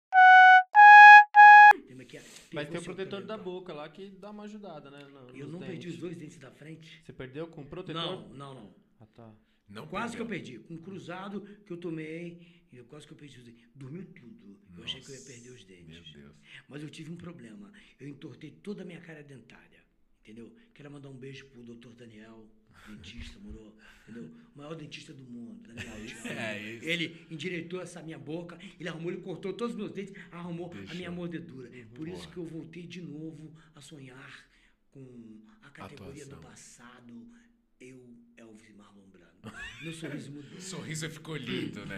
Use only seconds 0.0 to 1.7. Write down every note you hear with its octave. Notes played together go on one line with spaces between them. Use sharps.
F#5
G#5
G#5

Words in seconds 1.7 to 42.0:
tem que é, Mas tem o protetor da boca lá que dá uma ajudada, né? no-? Eu não perdi dentes. os dois dentes da frente. Você perdeu com o protetor? Não, não, não. Ah, tá. Não quase que eu perdeu. perdi. Com um cruzado que eu tomei, eu quase que eu perdi os dentes. Dormiu tudo. Eu achei que eu ia Nossa, perder os dentes. meu Deus. Mas eu tive um problema. Eu entortei toda a minha cara dentária. Entendeu? Quero mandar um beijo pro doutor Daniel, dentista, moro? Entendeu? O maior dentista do mundo, Daniel. É isso. Ele endireitou essa minha boca, ele arrumou, ele cortou todos os meus dentes, arrumou a minha mordedura. Por isso Porra. que eu voltei de novo a sonhar com a categoria do Atuação. passado. Eu, Elvis Marlon Brando. Meu sorriso mudou. O sorriso ficou lindo, né?